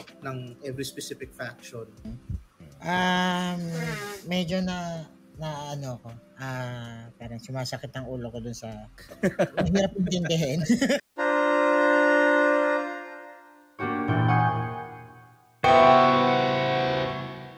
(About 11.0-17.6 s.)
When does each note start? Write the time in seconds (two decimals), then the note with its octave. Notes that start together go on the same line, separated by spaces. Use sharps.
11.18 D4 F4 C5 A#5
13.79 A#3 D4 F#4 G4 C#5
14.08 E1 A#2 E4 D5 G5 C#6
14.28 F#5 G#5 C#6 D#6 G6 C7
15.64 B3 E4 F#4 C5 E5 G5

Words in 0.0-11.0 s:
ng every specific faction. Um, medyo na na ano ko, ah, parang sumasakit ang ulo ko dun sa hirap intindihin.